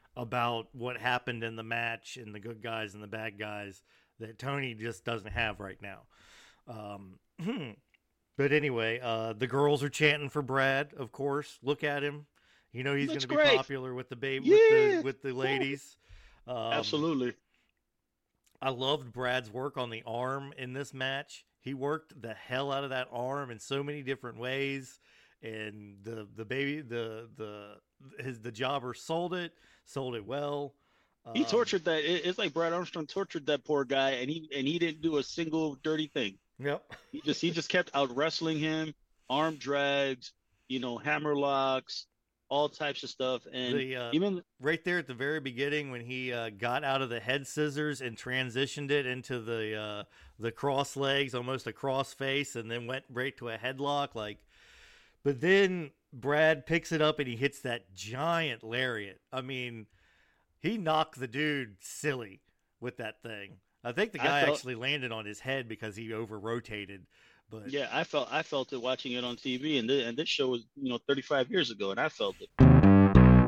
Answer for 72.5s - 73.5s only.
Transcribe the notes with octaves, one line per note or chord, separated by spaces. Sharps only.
D#2 C3
G2
B1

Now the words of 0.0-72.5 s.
about what happened in the match and the good guys and the bad guys that Tony just doesn't have right now. Um, but anyway, uh, the girls are chanting for Brad, of course. Look at him. You know he's going to be great. popular with the baby Yeah. with the with the ladies. Um, Absolutely. I loved Brad's work on the arm in this match. He worked the hell out of that arm in so many different ways, and the the baby the the his the jobber sold it, sold it well. He Um, tortured that. it- It's like Brad Armstrong tortured that poor guy, and he and he didn't do a single dirty thing. Yep. He just he just kept out wrestling him, arm drags, you know, hammer locks, all types of stuff, and The, uh, even right there at the very beginning when he uh, got out of the head scissors and transitioned it into the uh, the cross legs, almost a cross face, and then went right to a headlock. Like, but then Brad picks it up and he hits that giant lariat. I mean, he knocked the dude silly with that thing. I think the guy felt- actually landed on his head because he over rotated. But yeah, I felt I felt it watching it on TV, and this, and this show was you know 35 years ago, and I felt it.